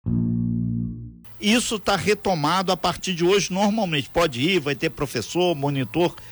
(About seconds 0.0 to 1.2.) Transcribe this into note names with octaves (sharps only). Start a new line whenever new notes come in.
A#1